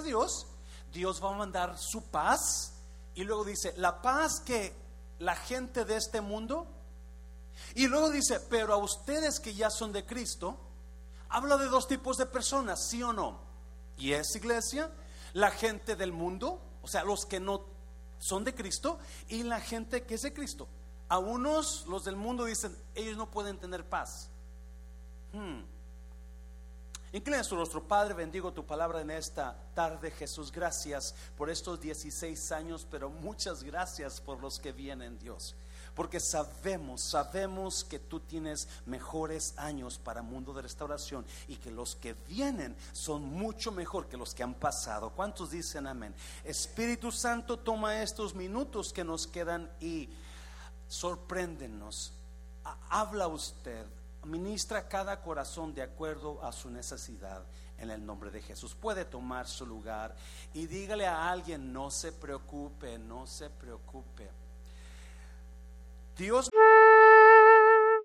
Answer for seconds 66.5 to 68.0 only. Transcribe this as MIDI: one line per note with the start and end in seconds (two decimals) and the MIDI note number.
66.54 67.95 69